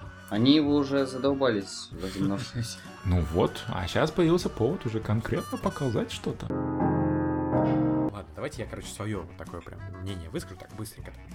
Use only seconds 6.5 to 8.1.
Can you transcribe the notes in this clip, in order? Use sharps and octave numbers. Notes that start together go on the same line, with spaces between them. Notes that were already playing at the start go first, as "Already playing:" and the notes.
Already playing: F2 C3 D#3 G#3
F2 C3 D#3 G#3
C2 C3 D#3 A#3 D#5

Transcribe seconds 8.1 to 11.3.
Ладно, давайте я, короче, свое вот такое прям мнение выскажу так быстренько.